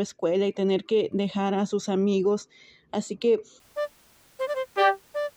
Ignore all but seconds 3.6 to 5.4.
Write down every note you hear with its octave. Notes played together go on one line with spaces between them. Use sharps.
D5
C5
D5
C5
G4 D5
D5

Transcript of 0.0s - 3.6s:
escuela y tener que dejar a sus amigos. Así que